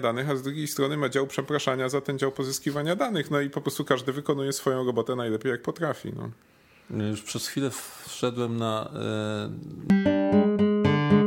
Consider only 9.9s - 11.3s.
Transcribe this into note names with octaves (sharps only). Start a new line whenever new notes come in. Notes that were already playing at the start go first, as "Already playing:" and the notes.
Already playing: G3
D4
G#3
G#3
D3
G#3